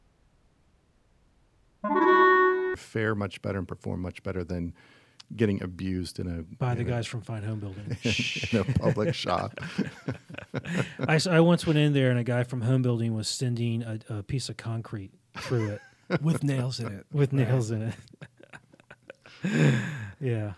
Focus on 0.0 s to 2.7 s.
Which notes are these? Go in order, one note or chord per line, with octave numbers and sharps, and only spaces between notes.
G#3
D4
F#4
E4
F#4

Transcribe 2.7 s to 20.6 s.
to fare much better and perform much better than getting abused in a By the in a- guys from Fine Homebuilding. in a public shop. I, I once went in there and a guy from Home Building was sending a, a piece of concrete through it with nails in it. with Right. nails in it. yeah.